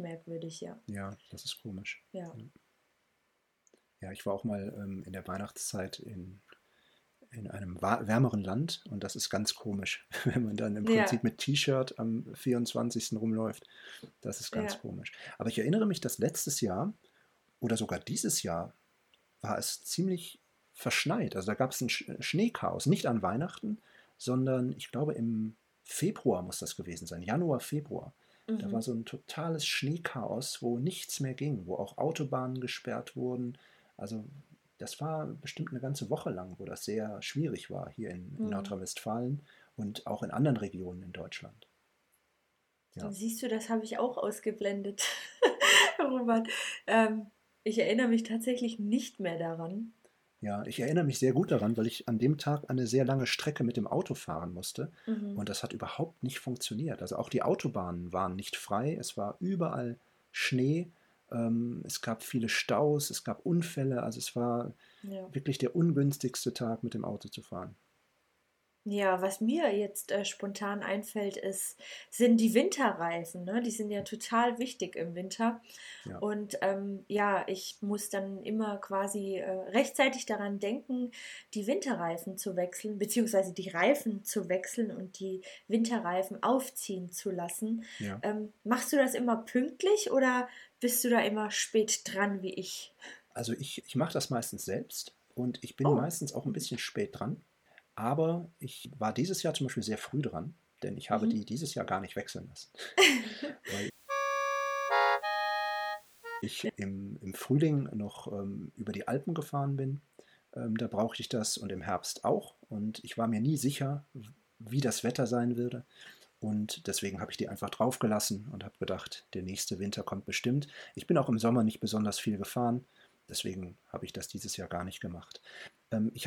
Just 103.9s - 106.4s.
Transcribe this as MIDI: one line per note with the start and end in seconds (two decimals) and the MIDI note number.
104.10 104.88 73
104.10 104.88 86
104.90 105.14 68
104.90 105.14 71
104.90 105.14 73
104.90 105.14 77
104.90 105.14 82
105.23 105.93 75
105.23 105.93 80
106.25 106.37 70
106.25 106.37 82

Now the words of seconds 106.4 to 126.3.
ich im, im Frühling noch ähm, über die Alpen gefahren bin. Ähm, da brauchte ich das und im Herbst auch. Und ich war mir nie sicher, wie das Wetter sein würde. Und deswegen habe ich die einfach draufgelassen und habe gedacht, der nächste Winter kommt bestimmt. Ich bin auch im Sommer nicht besonders viel gefahren. Deswegen habe ich das dieses Jahr gar nicht gemacht. Ähm, ich